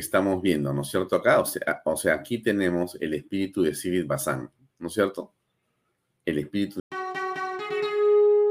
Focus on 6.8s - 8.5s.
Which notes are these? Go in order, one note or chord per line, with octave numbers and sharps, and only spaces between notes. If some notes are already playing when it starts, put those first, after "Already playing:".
F#4
F#4
F#4
G#4
F#4
G#4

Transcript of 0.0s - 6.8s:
estamos viendo, ¿no es cierto? Acá, o sea, aquí tenemos el espíritu de Sirit Bazán, ¿no es cierto? El espíritu